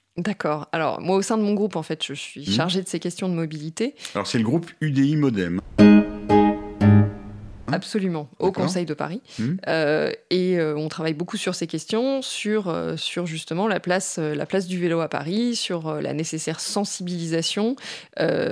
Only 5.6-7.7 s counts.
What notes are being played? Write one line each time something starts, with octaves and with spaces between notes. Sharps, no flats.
G#3 D#4 G#4 D#5
G#3 D#4 G#4 D#5
G#2 G3 D4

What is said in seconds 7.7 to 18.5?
hein. Absolument, au. Conseil de Paris. Mmh. Euh, et euh, on travaille beaucoup sur ces questions, sur, euh, sur justement la place, la place du vélo à Paris, sur la nécessaire sensibilisation